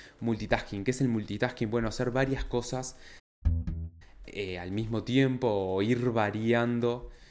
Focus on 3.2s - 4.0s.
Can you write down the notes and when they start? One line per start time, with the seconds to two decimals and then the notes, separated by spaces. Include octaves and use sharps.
3.45 E2
3.67 E2